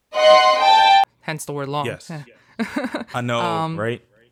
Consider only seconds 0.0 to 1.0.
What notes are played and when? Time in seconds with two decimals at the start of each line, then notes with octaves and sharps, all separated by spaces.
0.15 D#5 F#5 C6
0.61 G5 A5